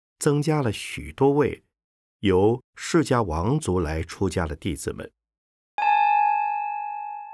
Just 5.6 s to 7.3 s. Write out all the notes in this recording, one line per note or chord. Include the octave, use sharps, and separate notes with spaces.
G#5 A5